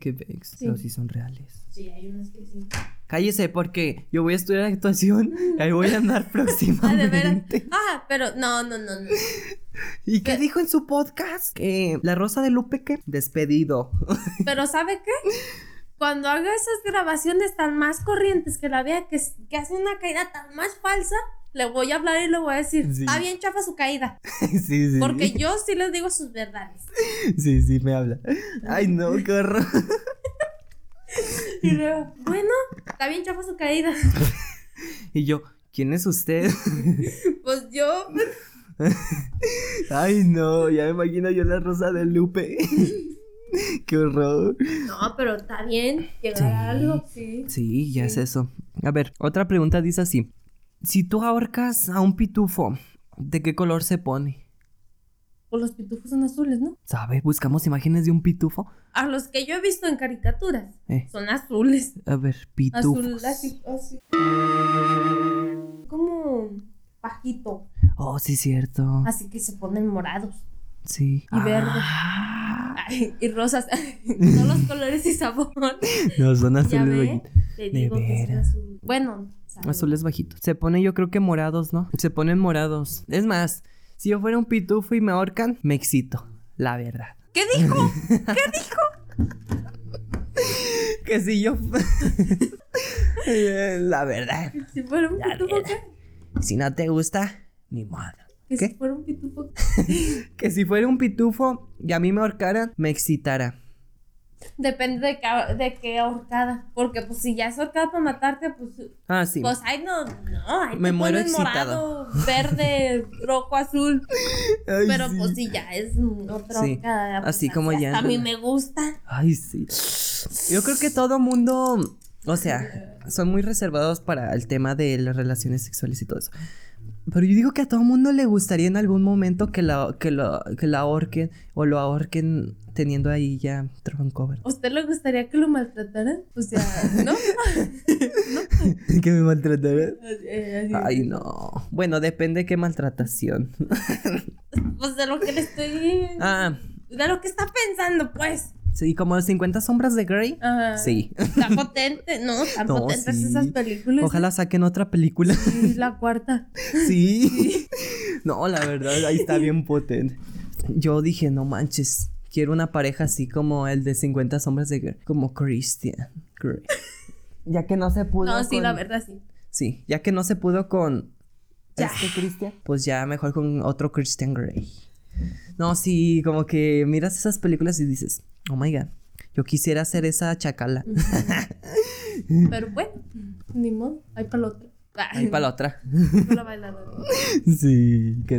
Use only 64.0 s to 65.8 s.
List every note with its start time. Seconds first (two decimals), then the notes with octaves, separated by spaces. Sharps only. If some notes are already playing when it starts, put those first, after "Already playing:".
64.13 D#3 E4 D#6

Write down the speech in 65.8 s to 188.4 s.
como bajito. Oh, sí, cierto. Así que se ponen morados. Sí. y verde. Ah, Ay, y rosas. Todos los colores y sabor. no, son ¿Ya azules bajitos. Bueno, sabe. Azules bajitos. Se pone yo creo que morados, ¿no? Se ponen morados. Es más, si yo fuera un pitufo y me ahorcan, me excito. La verdad. ¿Qué dijo? Que si yo... Eh, La verdad. Si fuera un pitufo. ¿qué? Si no te gusta, ni modo. Que ¿Qué? si fuera un pitufo. Que si fuera un pitufo y a mí me ahorcaran, me excitara. Depende de, qué- de qué ahorcada. Porque, pues, si ya es ahorcada para matarte, pues. Ah, sí. Pues, ay, no, no. Ahí Me muero excitado. morado, verde, rojo, azul. Ay, Pero, sí. pues, si ya es otra Sí, ahorcada. pues, así como ya. A mí me gusta. Ay, sí. Yo creo que todo mundo, o sea, son muy reservados para el tema de las relaciones sexuales y todo eso. Pero yo digo que a todo mundo le gustaría en algún momento que la, que lo, que la ahorquen o lo ahorquen teniendo ahí ya cover. ¿A usted le gustaría que lo maltrataran? O sea, ¿no? que me maltrataran. Eh. Ay, no. Bueno, depende qué maltratación. Pues de lo que le estoy. ah, De lo que está pensando, pues. Sí, como 50 sombras de Grey. Ajá. Sí. Está potente, ¿no? No, potentes sí. esas películas. Ojalá saquen otra película. Sí, la cuarta. Sí. No, la verdad, ahí está bien potente. Yo dije, no manches, quiero una pareja así como el de 50 sombras de Grey, como Christian Grey. Ya que no se pudo No, sí, la verdad sí. Sí, ya que no se pudo con Ya. este Christian, pues ya mejor con otro Christian Grey. No, sí, como que miras esas películas y dices, oh my god, yo quisiera ser esa chacala. Pero bueno, ni modo. Hay para la otra. Ahí para la otra. La bailadora. Sí, qué